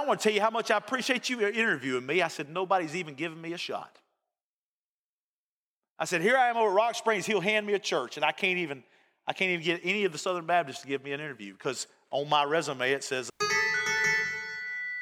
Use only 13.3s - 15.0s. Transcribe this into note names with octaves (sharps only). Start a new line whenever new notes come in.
G#4
A4 B6
F#6
A4
B6
A4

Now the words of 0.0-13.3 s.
I want to tell you how much I appreciate you interviewing me. I said, nobody's even giving me a shot. I said, here I am over at Rock Springs. He'll hand me a church, and I can't even, I can't even get any of the Southern Baptists to give me an interview because on my resume it says